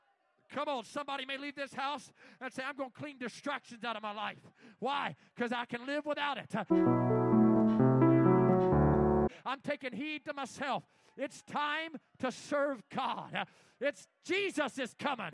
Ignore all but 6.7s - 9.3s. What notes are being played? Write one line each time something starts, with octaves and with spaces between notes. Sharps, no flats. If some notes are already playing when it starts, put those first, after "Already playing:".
Already playing: F#3 E4
B2
A4
A3
A3
C3
E4
F#3
F#3
D2
D2